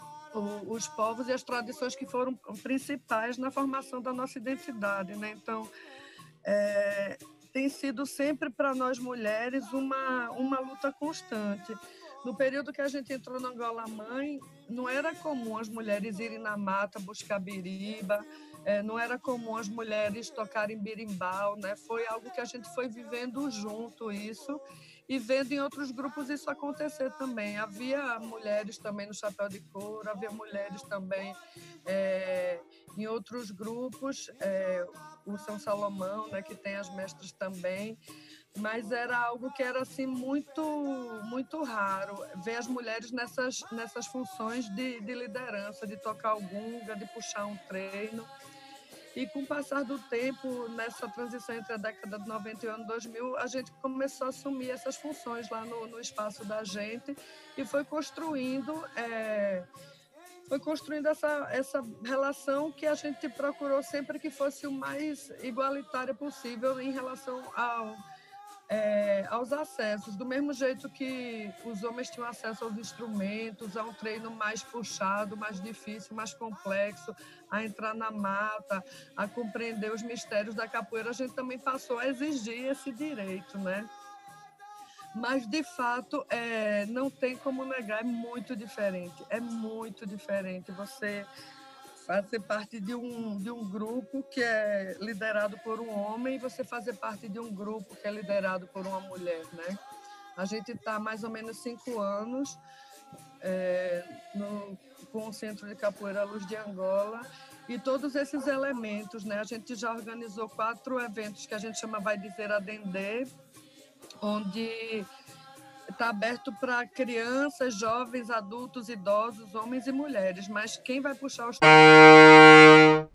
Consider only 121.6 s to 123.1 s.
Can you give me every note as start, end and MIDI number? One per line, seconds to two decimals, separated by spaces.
121.61 122.95 51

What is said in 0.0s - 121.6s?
os povos e as tradições que foram principais na formação da nossa identidade. Né? Então, é, tem sido sempre para nós mulheres uma, uma luta constante. No período que a gente entrou na Angola Mãe, não era comum as mulheres irem na mata buscar biriba, é, não era comum as mulheres tocarem birimbau, né? Foi algo que a gente foi vivendo junto isso e vendo em outros grupos isso acontecer também. Havia mulheres também no chapéu de couro, havia mulheres também é, em outros grupos, é, o São Salomão, né, que tem as mestras também mas era algo que era assim muito muito raro ver as mulheres nessas nessas funções de, de liderança de tocar o gunga de puxar um treino. E com o passar do tempo nessa transição entre a década de 90 e o ano 2000 a gente começou a assumir essas funções lá no, no espaço da gente e foi construindo é, foi construindo essa, essa relação que a gente procurou sempre que fosse o mais igualitária possível em relação ao é, aos acessos, do mesmo jeito que os homens tinham acesso aos instrumentos, a um treino mais puxado, mais difícil, mais complexo, a entrar na mata, a compreender os mistérios da capoeira, a gente também passou a exigir esse direito, né? Mas, de fato, é, não tem como negar, é muito diferente, é muito diferente. Você fazer parte de um, de um grupo que é liderado por um homem e você fazer parte de um grupo que é liderado por uma mulher, né? A gente está mais ou menos cinco anos é, no, com o Centro de Capoeira Luz de Angola e todos esses elementos, né? A gente já organizou quatro eventos que a gente chama Vai Dizer Adendê, onde está aberto para crianças, jovens, adultos, idosos, homens e mulheres, mas quem vai puxar os